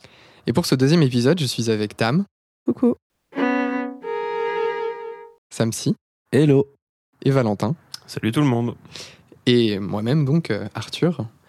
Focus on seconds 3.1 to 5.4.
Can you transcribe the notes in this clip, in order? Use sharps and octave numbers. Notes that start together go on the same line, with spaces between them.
B3 C#4
G#4 A#4